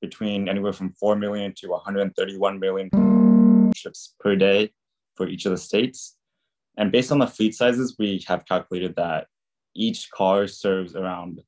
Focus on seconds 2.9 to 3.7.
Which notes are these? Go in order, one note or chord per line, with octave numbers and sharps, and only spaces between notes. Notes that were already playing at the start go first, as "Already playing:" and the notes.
G3 A#3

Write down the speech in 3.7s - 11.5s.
trips per day for each of the states. And based on the fleet sizes, we have calculated that each car serves around